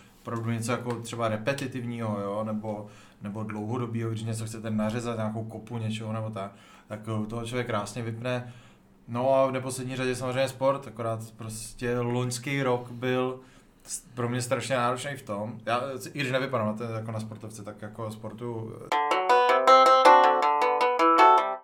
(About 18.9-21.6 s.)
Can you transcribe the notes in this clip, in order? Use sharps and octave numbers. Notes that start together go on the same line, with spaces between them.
D3
F#3
B3
C3
C4
C4
C4 D4 F#4
D3
D3
B3
B3
E3
C3 F#4 A4
G3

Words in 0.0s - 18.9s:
opravdu něco jako třeba repetitivního, jo, nebo, nebo dlouhodobého, když něco chcete nařezat, nějakou kopu něčeho nebo tak, tak toho člověk krásně vypne. No a v neposlední řadě samozřejmě sport, akorát prostě loňský rok byl pro mě strašně náročný v tom, já, i když nevypadám na jako na sportovce, tak jako sportu